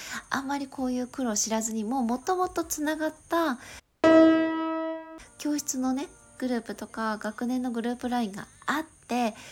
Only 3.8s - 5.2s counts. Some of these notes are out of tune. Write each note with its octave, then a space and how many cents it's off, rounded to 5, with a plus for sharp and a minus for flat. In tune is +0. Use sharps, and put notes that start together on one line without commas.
E4 -40